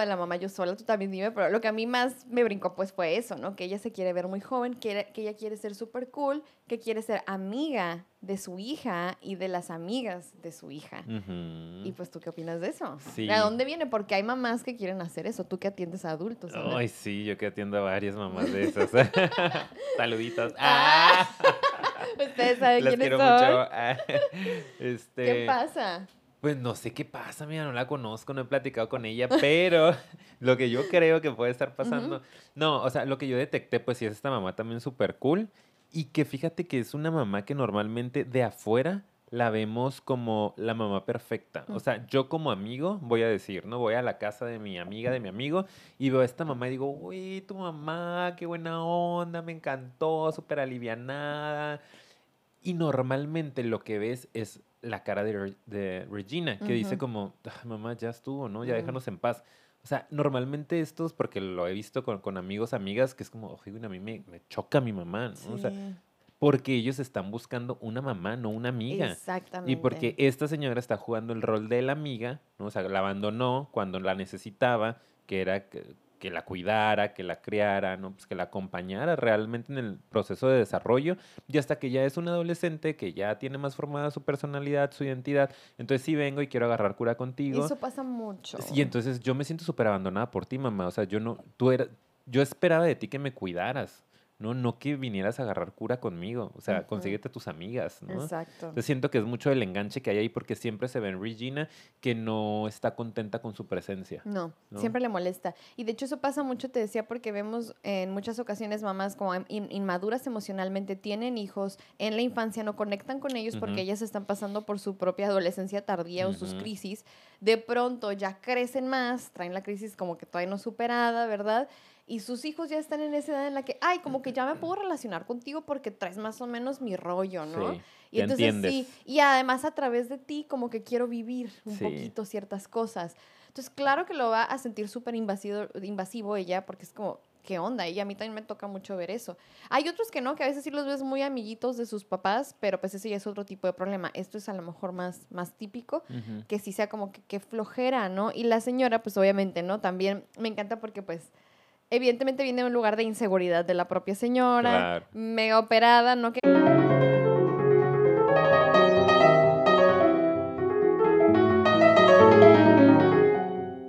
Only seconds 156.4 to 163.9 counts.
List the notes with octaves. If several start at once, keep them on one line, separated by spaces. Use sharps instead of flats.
F#3 C#4
D#4
C#3 E4
F#4
C#3 C5
C5
F#3 C5
A4
E3 F#4
F#4
C#3 G#4
F#4
C#3 F#4
G#4
E3 C5
A4
D#3 C#5
D#5
C#5
C3 D#5
C#5
F#3 D#5
C3
D#5
D#3 E5
C3
F#3 D#5
C#5
C3 F#4
E4
E3
C3
C3 F#4
G#4
E3 F#4
A4
E3 G#4
E4
A2
F#4
A2 F#4
D#5
E3
E5
F#3 D#5
C#5
A2 A4
G#4
A2 E4
D#4
F#3 D#4
C#4
D#3 D#4
F#4
C3 G#4
F#3 F#5
C3